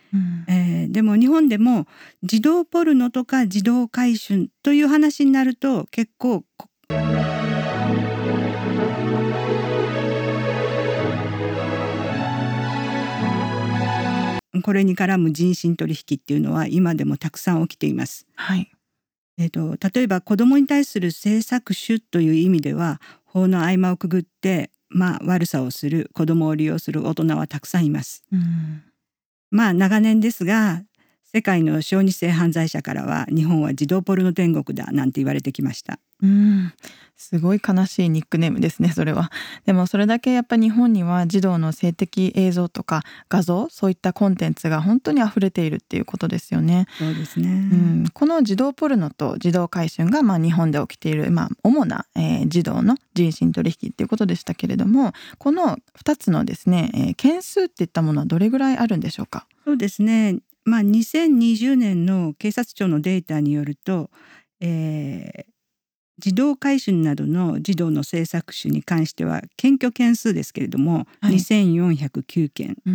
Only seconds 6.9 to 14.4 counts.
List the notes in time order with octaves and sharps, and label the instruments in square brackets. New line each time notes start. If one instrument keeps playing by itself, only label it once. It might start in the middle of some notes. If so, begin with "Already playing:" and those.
Already playing: [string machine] D#2 D#3 A3 C#5 E5
D#5 F#5
A2 F#3 B3 D#4 F#4 A4
G#4
B2 A3 D#4 F#4 A4
G#4 B4
B2 A3 D#4 A4 C#5
G#4 B4
G#2 E3 B3 D#4 G#4
C#5 E5
B2 A3 C#4 F#5 A5
G#5 B5
A2 F#3 B3
F#5 A5